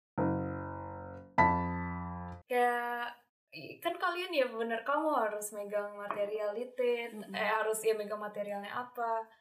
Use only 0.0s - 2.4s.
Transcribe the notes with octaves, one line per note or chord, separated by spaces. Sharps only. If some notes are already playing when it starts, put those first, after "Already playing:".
F#1
F2 A5 B5 B6